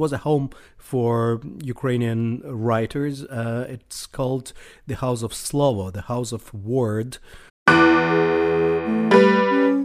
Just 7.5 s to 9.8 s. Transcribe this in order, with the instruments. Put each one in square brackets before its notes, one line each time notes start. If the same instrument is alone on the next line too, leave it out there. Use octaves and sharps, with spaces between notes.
[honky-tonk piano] E2 D6 F#6 [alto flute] E4
[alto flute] G#4
A3
[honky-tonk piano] G3 B4
[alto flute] C#4